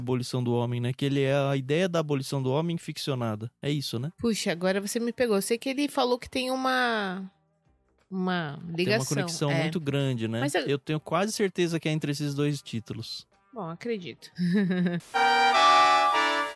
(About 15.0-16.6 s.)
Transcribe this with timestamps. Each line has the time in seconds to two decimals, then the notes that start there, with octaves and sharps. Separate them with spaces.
15.14 B3 C#4 A#4 G5
15.53 D4 F#4 E5 G#5 D6
16.13 D4 E4 A4 D5 A#5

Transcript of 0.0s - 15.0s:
abolição do homem, né? Que ele é a ideia da abolição do homem ficcionada. É isso, né? Puxa, agora você me pegou. Sei que ele falou que tem uma. Uma ligação. Tem uma conexão é. muito grande, né? Mas eu- eu... tenho quase certeza que é entre esses dois títulos. Bom, acredito.